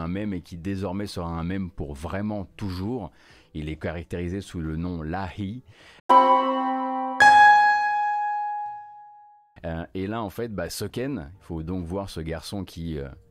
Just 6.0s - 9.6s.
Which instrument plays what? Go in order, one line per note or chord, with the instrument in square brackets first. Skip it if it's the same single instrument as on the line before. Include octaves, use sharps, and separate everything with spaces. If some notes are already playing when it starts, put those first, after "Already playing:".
[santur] C4 G5 B5 C#6
[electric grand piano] G#5 G#6